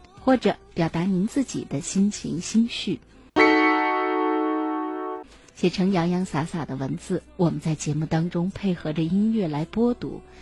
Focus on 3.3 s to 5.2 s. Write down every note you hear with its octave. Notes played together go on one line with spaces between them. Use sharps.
D#4 F#4 A4 B6 C#7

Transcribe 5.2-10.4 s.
写成洋洋洒洒的文字，我们在节目当中配合着音乐来播读，